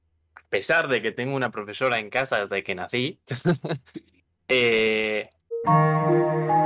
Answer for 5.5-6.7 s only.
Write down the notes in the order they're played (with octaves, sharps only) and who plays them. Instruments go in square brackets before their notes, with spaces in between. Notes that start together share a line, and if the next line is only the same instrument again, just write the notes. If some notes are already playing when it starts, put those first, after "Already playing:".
Already playing: [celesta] A#4
[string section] D#3 [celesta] F5 A#5 C#6
[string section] D#3 [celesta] F4
[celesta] G#5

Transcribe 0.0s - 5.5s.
a pesar de que tengo una profesora en casa desde que nací, eh,